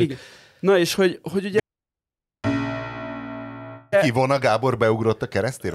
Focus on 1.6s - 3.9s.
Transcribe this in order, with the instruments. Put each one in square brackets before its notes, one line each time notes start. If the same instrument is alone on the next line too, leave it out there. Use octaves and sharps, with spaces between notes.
[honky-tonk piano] A#1 C#3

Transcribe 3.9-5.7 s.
De ki, Vona Gábor beugrott a keresztér?